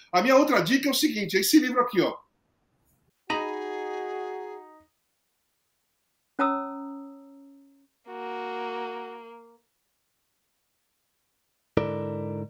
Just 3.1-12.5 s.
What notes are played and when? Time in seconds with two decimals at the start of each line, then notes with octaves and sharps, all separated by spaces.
3.30 D#4 F#4 G#4 D#5 A#5 B5
6.39 C#4 C#5 A5 A#5 D#6 E6
8.09 A#3 F#4
11.77 G#2 D3 E4 A4 A#4 D5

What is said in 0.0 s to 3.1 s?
A minha outra dica é o seguinte: é esse livro aqui, ó.